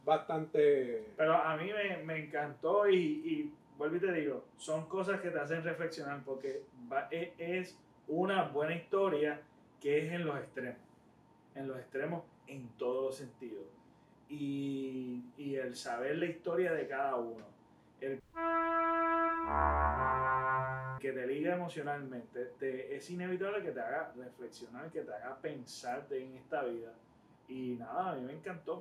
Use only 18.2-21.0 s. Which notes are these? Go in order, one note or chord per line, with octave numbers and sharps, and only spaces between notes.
E4
D2
C3